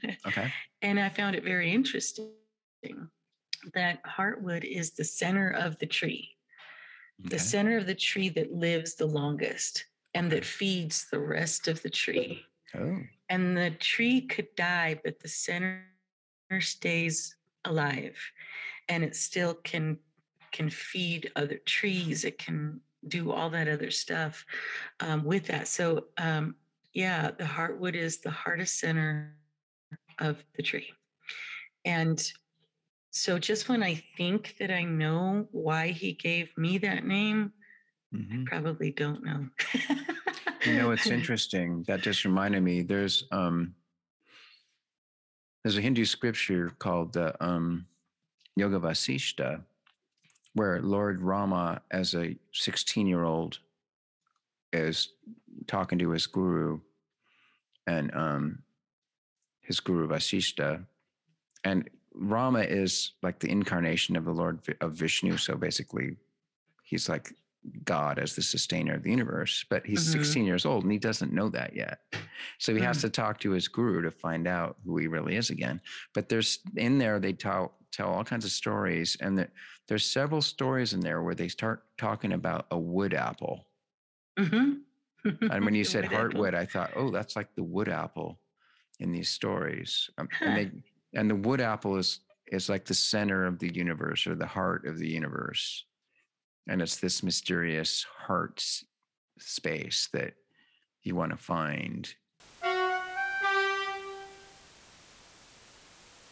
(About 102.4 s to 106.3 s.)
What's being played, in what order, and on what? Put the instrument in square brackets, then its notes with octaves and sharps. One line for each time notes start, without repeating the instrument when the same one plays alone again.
[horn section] F#4 [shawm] F5
[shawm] F#5
G5
[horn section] G4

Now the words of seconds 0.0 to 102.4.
okay. And I found it very interesting that heartwood is the center of the tree, okay. the center of the tree that lives the longest and that feeds the rest of the tree. Oh. And the tree could die, but the center stays alive and it still can can feed other trees it can do all that other stuff um, with that so um, yeah the heartwood is the hardest center of the tree and so just when I think that I know why he gave me that name, mm-hmm. I probably don't know. you know, it's interesting. That just reminded me. There's um, there's a Hindu scripture called the um, Yoga Vasishta, where Lord Rama, as a 16 year old, is talking to his guru, and um, his guru Vasishta. And Rama is like the incarnation of the Lord of Vishnu. So basically, he's like God as the sustainer of the universe. But he's mm-hmm. 16 years old and he doesn't know that yet. So he mm-hmm. has mm. to talk to his guru to find out who he really is again. But there's in there, they tell, tell all kinds of stories. And the, there's several stories in there where they start talking about a wood apple. Mm-hmm. and when you said heartwood, I thought, oh, that's like the wood apple in these stories. Um, and, they, and the wood apple is is like the center of the universe or the heart of the universe. And it's this mysterious heart space that you want to find.